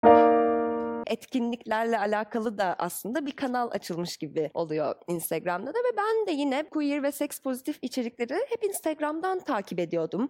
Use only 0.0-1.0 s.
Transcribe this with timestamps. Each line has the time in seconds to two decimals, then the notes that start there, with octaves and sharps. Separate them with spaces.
0.03 A#3 D#4 A#4 D5 F5